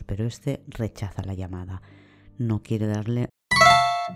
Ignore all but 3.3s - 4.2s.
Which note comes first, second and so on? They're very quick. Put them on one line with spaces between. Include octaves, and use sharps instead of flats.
B5 C#6 E5 F5 A5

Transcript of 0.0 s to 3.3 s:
pero este rechaza la llamada. No quiere darle